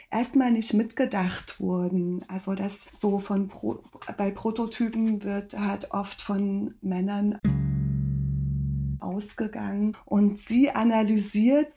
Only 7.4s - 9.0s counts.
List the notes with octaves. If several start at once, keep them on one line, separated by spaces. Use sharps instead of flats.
C#2 C#3 F#3 G#3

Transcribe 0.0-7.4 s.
erstmal nicht mitgedacht wurden. Also das so von Pro, bei Prototypen wird halt oft von Männern